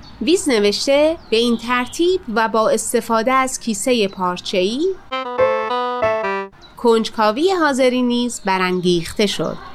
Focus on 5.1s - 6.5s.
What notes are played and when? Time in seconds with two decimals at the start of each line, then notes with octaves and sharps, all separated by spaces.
5.12 C4
5.25 B3
5.38 A3 C5
5.70 B3
6.02 A3 E5
6.23 G3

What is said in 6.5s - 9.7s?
کنجکاوی حاضری نیز برانگیخته شد.